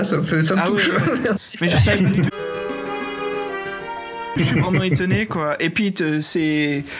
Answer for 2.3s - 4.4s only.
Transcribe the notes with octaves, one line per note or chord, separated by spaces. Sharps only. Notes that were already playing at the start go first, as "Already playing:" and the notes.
Already playing: G3 G#4
E3
G3
C#4
G3 G#4
C#4
E3
G3
F4 G4
G3
G3 A#4
F4
G3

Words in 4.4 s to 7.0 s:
Je suis vraiment étonné, quoi. Et puis c'est